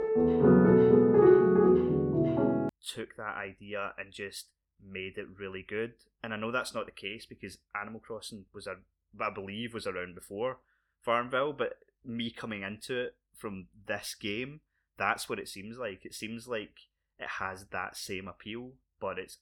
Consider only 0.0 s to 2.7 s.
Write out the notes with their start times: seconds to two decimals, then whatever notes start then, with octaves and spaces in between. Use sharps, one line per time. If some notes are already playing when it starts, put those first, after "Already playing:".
Already playing: A4
0.15 E2
0.40 C#3 F#3 B3
0.65 B2 A4
0.89 G#3 B3
1.14 C#3 G#4
1.22 F#4
1.29 G#4
1.39 F#3 A3
1.55 G#4
1.63 E2 F#4
1.88 D3 G#3
2.13 B2 E4
2.37 G#3 B3 C#4